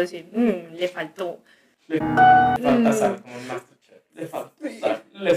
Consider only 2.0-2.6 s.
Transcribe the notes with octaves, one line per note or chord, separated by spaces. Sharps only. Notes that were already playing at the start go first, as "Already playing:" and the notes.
Already playing: E1 E2 D#3 A#3 D#4
F#5